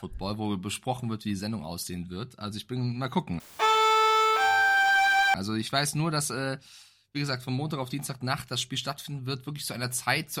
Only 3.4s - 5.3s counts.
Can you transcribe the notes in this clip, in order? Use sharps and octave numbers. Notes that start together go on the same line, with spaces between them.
A4
G5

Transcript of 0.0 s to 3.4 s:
Football, wo besprochen wird, wie die Sendung aussehen wird. Also ich bin mal gucken.